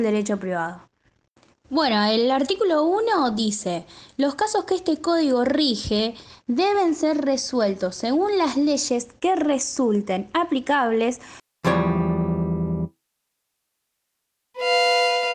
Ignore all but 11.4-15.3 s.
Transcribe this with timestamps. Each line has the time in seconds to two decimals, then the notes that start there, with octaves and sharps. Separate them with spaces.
11.64 E2 F3 G3 C#5 D5
14.58 B4 F5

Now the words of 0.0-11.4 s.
derecho privado. Bueno, el artículo 1 dice, los casos que este código rige deben ser resueltos según las leyes que resulten aplicables